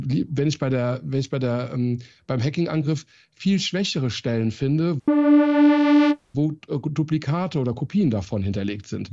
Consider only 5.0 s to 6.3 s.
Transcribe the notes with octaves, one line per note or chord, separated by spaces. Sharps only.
D4